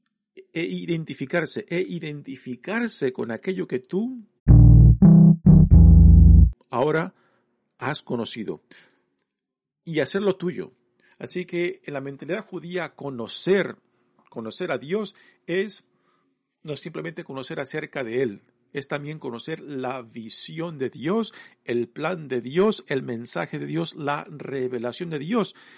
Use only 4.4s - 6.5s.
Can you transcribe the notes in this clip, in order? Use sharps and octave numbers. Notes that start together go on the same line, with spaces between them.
A#1 A#2 D#3 D4
E3 G3
F1 D#3 F#3
A#1 E2 E3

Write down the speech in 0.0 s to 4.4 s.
e identificarse, e identificarse con aquello que tú